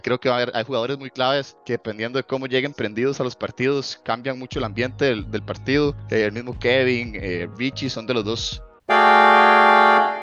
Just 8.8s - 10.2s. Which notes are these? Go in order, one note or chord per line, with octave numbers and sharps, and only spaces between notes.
A3 F#4 G#4 D5 F5 G5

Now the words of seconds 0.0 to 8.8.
Creo que va a haber, hay jugadores muy claves que dependiendo de cómo lleguen prendidos a los partidos, cambian mucho el ambiente del, del partido. Eh, el mismo Kevin, eh, Richie son de los dos